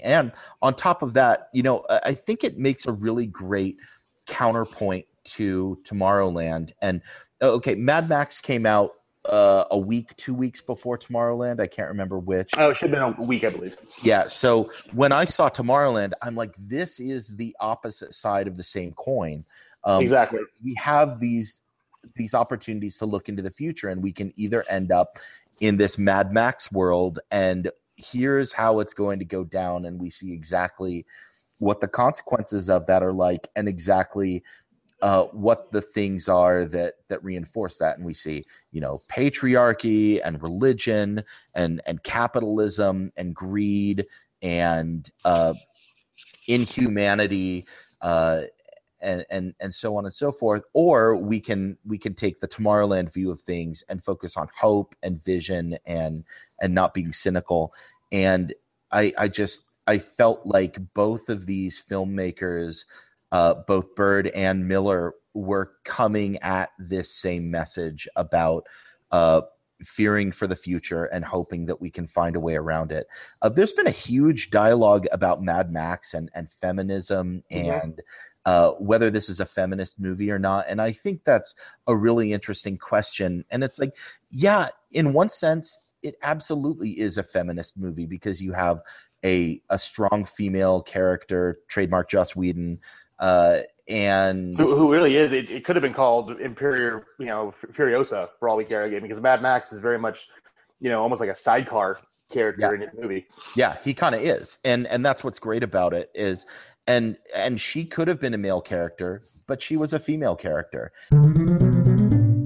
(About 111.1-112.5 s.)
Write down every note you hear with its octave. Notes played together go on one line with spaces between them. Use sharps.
D3
D#3
E3
F3
B2 F#3
F3
B2 F#3
G#3
A2 D4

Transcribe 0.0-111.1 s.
And on top of that, you know, I think it makes a really great counterpoint to Tomorrowland. And okay, Mad Max came out uh, a week, two weeks before Tomorrowland. I can't remember which. Oh, it should have been a week, I believe. Yeah. So when I saw Tomorrowland, I'm like, this is the opposite side of the same coin. Um, exactly. We have these these opportunities to look into the future, and we can either end up in this Mad Max world, and here's how it's going to go down, and we see exactly what the consequences of that are like, and exactly uh, what the things are that that reinforce that, and we see you know patriarchy and religion and and capitalism and greed and uh, inhumanity. Uh, and, and and so on and so forth or we can we can take the tomorrowland view of things and focus on hope and vision and and not being cynical and i i just i felt like both of these filmmakers uh, both Bird and Miller were coming at this same message about uh, fearing for the future and hoping that we can find a way around it. Uh, there's been a huge dialogue about Mad Max and, and feminism mm-hmm. and uh, whether this is a feminist movie or not. And I think that's a really interesting question. And it's like, yeah, in one sense, it absolutely is a feminist movie because you have a a strong female character, trademark Joss Whedon, uh, and who, who, really is it, it could have been called Imperial, you know, Furiosa for all we care again because Mad Max is very much, you know, almost like a sidecar character yeah. in his movie. Yeah, he kind of is, and and that's what's great about it is, and and she could have been a male character, but she was a female character,